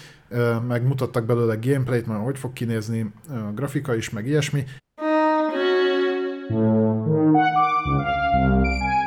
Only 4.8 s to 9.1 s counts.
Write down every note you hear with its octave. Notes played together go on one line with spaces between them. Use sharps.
D#4
C#4 F#4
A2
D#3
F#5
D6
C#2
F5
C2
D7
G#5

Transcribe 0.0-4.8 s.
Ö, Megmutattak belőle gameplayt, már hogy fog kinézni a grafika is, meg ilyesmi.